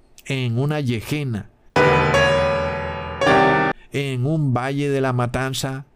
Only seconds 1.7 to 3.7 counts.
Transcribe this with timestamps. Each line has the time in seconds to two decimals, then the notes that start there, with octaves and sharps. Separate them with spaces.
1.76 E1 D#2 D3 B4
2.14 C#5
3.21 C#5
3.26 C2 C3 D#3 D5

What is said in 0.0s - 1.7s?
en una yejena,